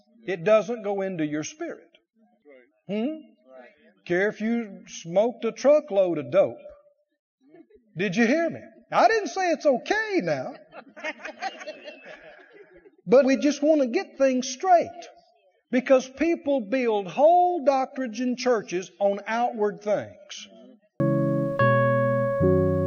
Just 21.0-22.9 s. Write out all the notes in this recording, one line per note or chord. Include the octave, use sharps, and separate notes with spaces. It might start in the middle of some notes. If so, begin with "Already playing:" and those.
Already playing: C#3 E3 G#3 C#4 E4 C#5
B2 G#3 B3 C#5
F#2 D#3 F#3 C#4 F#4